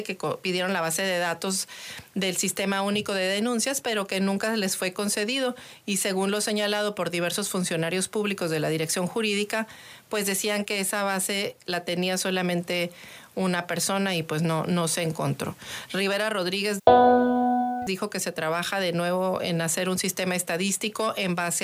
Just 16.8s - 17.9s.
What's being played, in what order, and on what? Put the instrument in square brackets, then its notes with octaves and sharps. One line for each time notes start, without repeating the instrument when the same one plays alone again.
[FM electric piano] B3 [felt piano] F#5